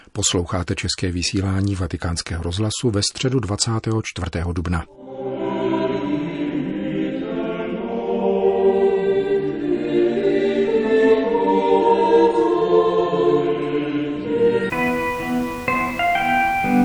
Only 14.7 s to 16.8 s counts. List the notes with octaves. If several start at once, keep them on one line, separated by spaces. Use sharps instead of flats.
E3 B3 B4
E3 B3
E3 B3 C5
F5
E3 B3 G5
D3 G3 B3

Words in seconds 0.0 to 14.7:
Posloucháte české vysílání Vatikánského rozhlasu ve středu 24. dubna.